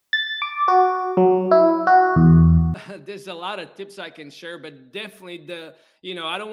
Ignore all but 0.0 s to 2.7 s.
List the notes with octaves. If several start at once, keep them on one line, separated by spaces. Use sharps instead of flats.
A6
D6
F#4
F#3
E4
F#4
E2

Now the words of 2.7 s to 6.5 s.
there's a lot of tips I can share, but definitely the, you know, I don't